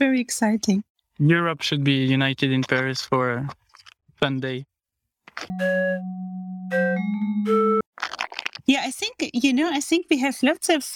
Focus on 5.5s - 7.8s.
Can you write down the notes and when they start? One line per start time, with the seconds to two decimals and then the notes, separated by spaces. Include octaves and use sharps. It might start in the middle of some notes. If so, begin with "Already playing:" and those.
Already playing: F#3
5.60 C#5
6.71 F#3 C5
6.96 G#3
7.14 A3
7.22 G#3
7.46 A4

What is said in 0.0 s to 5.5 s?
very exciting. Europe should be united in Paris for a fun day.